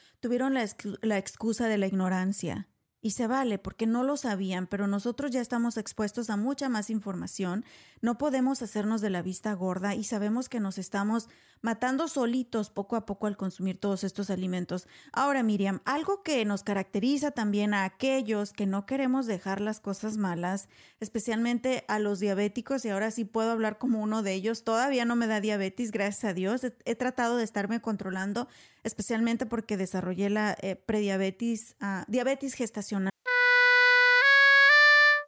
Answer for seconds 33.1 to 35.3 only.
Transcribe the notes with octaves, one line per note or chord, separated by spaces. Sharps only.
B4
C#5
D5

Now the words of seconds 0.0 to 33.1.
tuvieron la, la excusa de la ignorancia. Y se vale porque no lo sabían, pero nosotros ya estamos expuestos a mucha más información. No podemos hacernos de la vista gorda y sabemos que nos estamos matando solitos poco a poco al consumir todos estos alimentos. Ahora, Miriam, algo que nos caracteriza también a aquellos que no queremos dejar las cosas malas, especialmente a los diabéticos, y ahora sí puedo hablar como uno de ellos. Todavía no me da diabetes, gracias a Dios. He, tratado de estarme controlando, especialmente porque desarrollé la eh, prediabetes, ah, diabetes gestacional